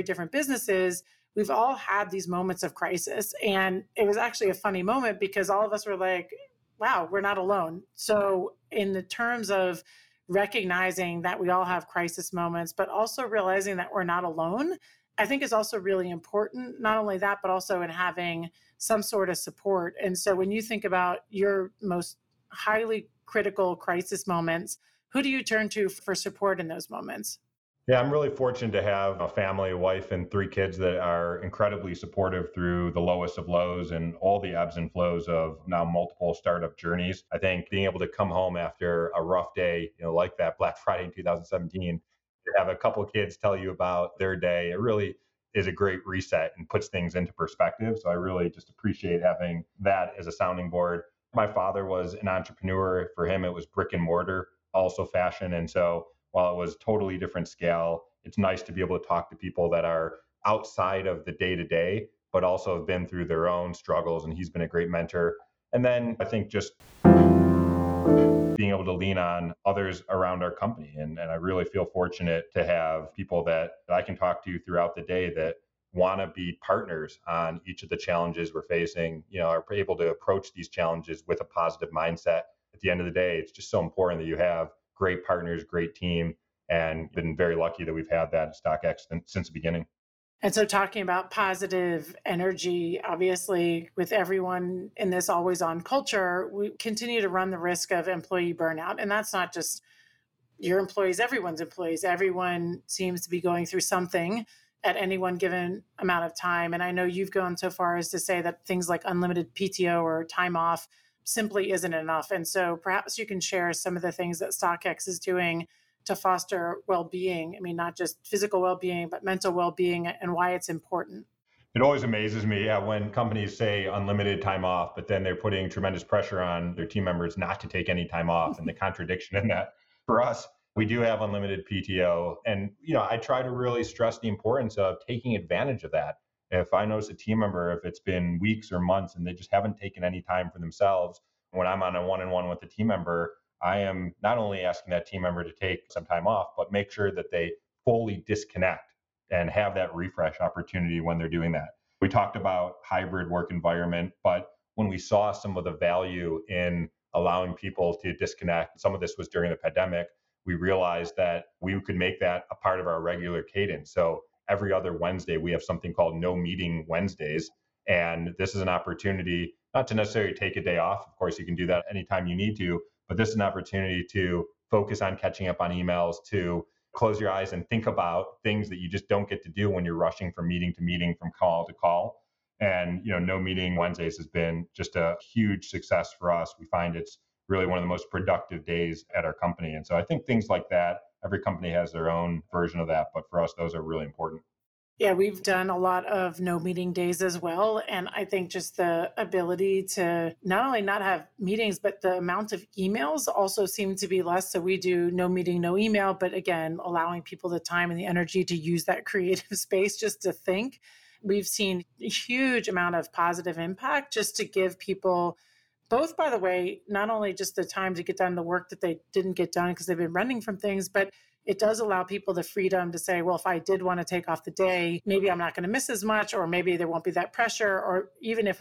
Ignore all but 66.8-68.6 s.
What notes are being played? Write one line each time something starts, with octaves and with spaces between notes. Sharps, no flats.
F2 E3 G3 C4 F4
E3 A3 D4 A4